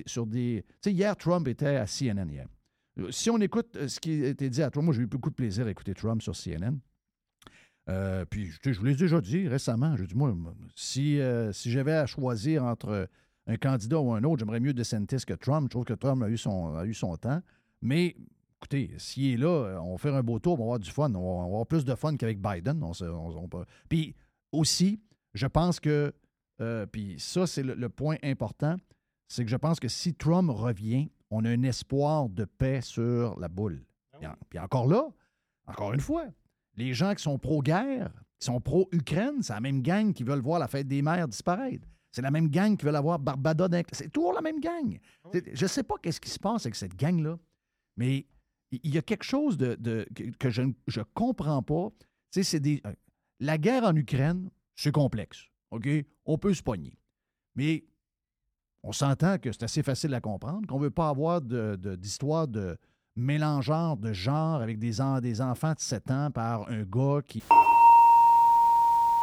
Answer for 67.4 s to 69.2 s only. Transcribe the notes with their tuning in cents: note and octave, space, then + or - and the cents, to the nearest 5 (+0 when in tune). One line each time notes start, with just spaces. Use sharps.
A#5 +0